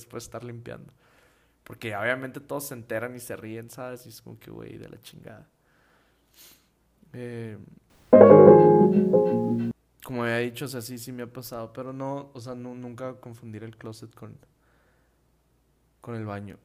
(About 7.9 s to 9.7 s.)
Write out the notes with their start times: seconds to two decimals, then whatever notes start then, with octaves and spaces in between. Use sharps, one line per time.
8.13 G#2 C5 D#5
8.21 A#4 C#5
8.30 D#3 G#4 C5
8.37 F#4 A#4
8.46 F3 G#4 C5
8.63 G#3
8.80 F#3
8.96 F#3
9.13 F3 G#4 C5
9.30 A#2
9.47 A#2